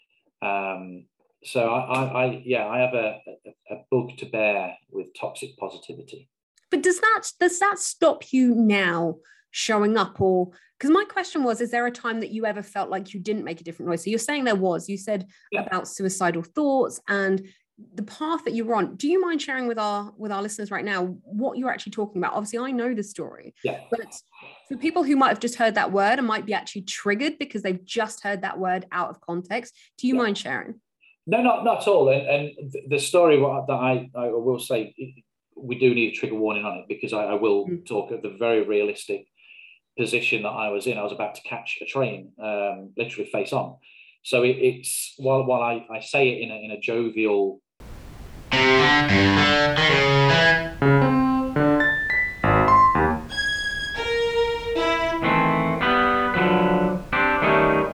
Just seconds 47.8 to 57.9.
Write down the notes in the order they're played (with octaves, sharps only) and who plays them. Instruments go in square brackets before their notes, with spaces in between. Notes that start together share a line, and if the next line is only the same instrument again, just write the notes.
[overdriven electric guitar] C3
D3
G2
D3
D#3
C#3
E3
[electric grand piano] C#3
C4
D3
A6
B6
G#1
C6
D#2
[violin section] G#6
A#4
E4
[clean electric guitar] D#3 E3 A3 C4
G3 B3 B4
D3 F3 F#3 B4
C4 D4 G4
D#3 G3 A3 C#4 D#4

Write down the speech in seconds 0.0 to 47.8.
um, so I, I, I, yeah i have a, a, a bug to bear with toxic positivity but does that does that stop you now showing up or because my question was is there a time that you ever felt like you didn't make a different noise so you're saying there was you said yeah. about suicidal thoughts and the path that you were on do you mind sharing with our with our listeners right now what you're actually talking about obviously i know the story yeah. but for people who might have just heard that word and might be actually triggered because they've just heard that word out of context do you yeah. mind sharing no not not at all and, and the story that i i will say we do need a trigger warning on it because i, I will mm. talk at the very realistic position that I was in. I was about to catch a train, um, literally face on. So it, it's while while I, I say it in a, in a jovial,